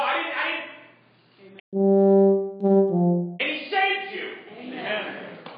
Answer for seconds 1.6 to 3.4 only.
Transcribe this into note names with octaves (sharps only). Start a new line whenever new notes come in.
G3
G3
F3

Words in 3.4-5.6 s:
And He saved you. Amen.